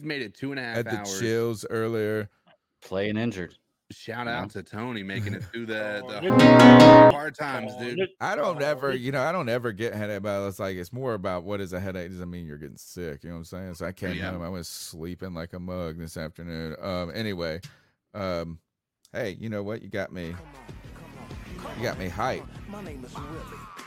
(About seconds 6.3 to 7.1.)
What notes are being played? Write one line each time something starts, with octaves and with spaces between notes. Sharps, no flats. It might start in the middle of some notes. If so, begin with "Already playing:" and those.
Already playing: B2 G#3 C4
C#4 D#4
B3 C#4
C#4 D#4